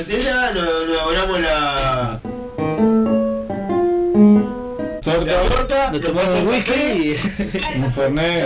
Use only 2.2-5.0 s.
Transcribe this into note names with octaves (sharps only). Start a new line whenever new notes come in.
B3
D#3
A3
C#5
G3
F4
G#3
B3
D#4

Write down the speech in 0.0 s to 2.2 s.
entera, nos, nos devoramos la